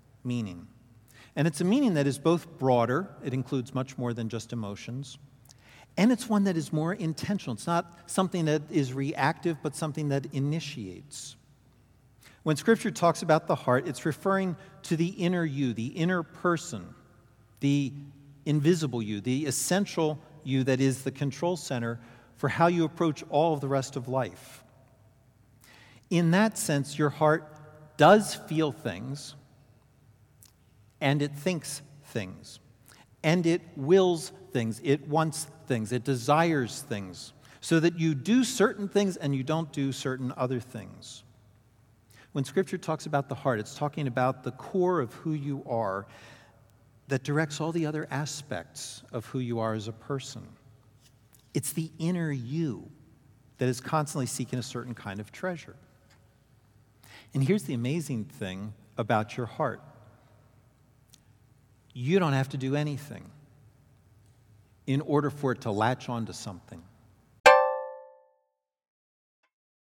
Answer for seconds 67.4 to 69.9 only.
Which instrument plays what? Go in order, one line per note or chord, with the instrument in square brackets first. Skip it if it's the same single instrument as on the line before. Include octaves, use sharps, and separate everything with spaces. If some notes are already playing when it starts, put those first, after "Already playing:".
[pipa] C5 D5 G5 A5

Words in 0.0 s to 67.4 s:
meaning. And it's a meaning that is both broader, it includes much more than just emotions, and it's one that is more intentional. It's not something that is reactive, but something that initiates. When Scripture talks about the heart, it's referring to the inner you, the inner person, the invisible you, the essential you that is the control center for how you approach all of the rest of life. In that sense, your heart does feel things, and it thinks things, and it wills things, it wants things, it desires things, so that you do certain things and you don't do certain other things. When Scripture talks about the heart, it's talking about the core of who you are that directs all the other aspects of who you are as a person. It's the inner you that is constantly seeking a certain kind of treasure. And here's the amazing thing about your heart you don't have to do anything in order for it to latch onto something,